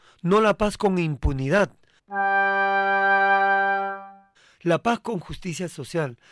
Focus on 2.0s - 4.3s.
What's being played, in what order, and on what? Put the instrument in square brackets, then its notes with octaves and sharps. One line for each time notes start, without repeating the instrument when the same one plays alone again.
[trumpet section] G3 G5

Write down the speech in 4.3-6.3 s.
la paz con justicia social,